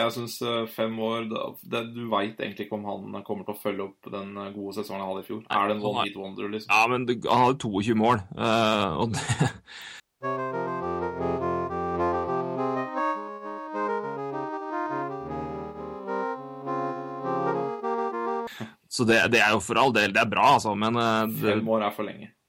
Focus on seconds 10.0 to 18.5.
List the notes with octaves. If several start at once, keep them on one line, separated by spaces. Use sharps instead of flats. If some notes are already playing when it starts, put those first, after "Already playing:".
C3 C#5
C5
F3 A#4
C5
F2 G4
A#4
C3
G#4
F2 F4
F2 G4
F3 F4
G4
C3 G4
C4 G#4
D#5
D#4
C#5
G#3
D#4
G#3 C5
A#4
C#3 A#4
G#4
D#4 G4
G4
D#4
F4
C#3 F4
G4
D#2
G#4
G3
C4
C4 A#4
C#3
C4 F4
C#3
F3 G4
A#4
A#3 G#4
A#3 G4
G4
A#3 F4
G4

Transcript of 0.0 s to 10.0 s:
Jeg syns eh, fem år det, Du veit egentlig ikke om han kommer til å følge opp den gode sesongen han hadde i fjor. Nei, er det en one hit wonder, liksom? Ja, men han hadde 22 mål, uh, det,